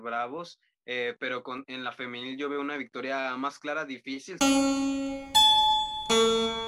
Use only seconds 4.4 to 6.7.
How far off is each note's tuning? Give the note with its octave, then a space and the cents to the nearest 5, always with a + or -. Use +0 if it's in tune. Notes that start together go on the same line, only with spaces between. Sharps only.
C#4 -25
A5 -40
A3 +45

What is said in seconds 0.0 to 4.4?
bravos, eh, pero con, en la femenil yo veo una victoria más clara, difícil,